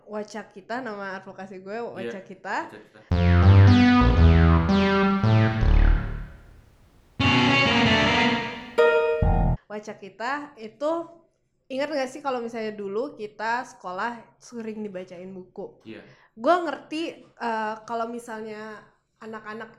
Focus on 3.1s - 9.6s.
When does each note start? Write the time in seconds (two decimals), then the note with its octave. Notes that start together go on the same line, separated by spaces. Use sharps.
3.11 F2
3.42 G2
3.67 B3
4.01 A#1
4.17 E2
4.69 G3
5.23 A2
5.61 D1
7.20 B2 C#4
7.48 C#4
7.66 A#3 B3
7.86 A3 D4
8.07 A#3 B3
8.78 A#4 D#5
9.22 E1 A2